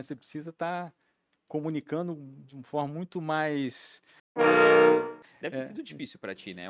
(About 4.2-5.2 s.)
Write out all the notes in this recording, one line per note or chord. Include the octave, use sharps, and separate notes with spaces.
B1 D#3 A#3 A#4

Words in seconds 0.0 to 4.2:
Você precisa estar comunicando de uma forma muito mais